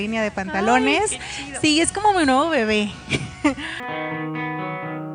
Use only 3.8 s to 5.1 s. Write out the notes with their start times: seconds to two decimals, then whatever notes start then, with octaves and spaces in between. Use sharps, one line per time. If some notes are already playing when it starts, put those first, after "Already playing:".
Already playing: B3
3.88 D#3
4.11 D#3
4.35 B3
4.59 F#3
4.82 D#3